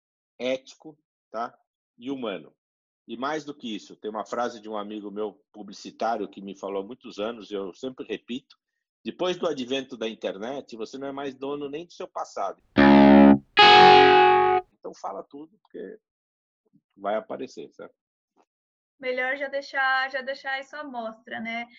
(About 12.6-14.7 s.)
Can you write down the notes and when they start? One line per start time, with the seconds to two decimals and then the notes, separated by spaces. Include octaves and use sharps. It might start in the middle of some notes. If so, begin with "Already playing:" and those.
12.78 C#2
13.59 F#4 G#4